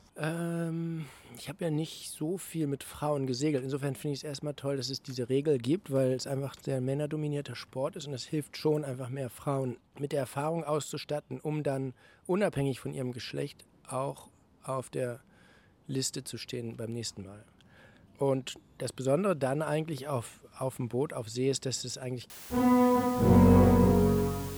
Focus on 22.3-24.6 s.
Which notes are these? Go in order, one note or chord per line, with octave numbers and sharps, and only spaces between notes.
B3
F#1 A#2 F#3 A#3 B3
C#3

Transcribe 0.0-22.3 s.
Ähm, ich habe ja nicht so viel mit Frauen gesegelt. Insofern finde ich es erstmal toll, dass es diese Regel gibt, weil es einfach sehr männerdominierter Sport ist und es hilft schon, einfach mehr Frauen mit der Erfahrung auszustatten, um dann unabhängig von ihrem Geschlecht auch auf der Liste zu stehen beim nächsten Mal. Und das Besondere dann eigentlich auf, auf dem Boot, auf See, ist, dass es eigentlich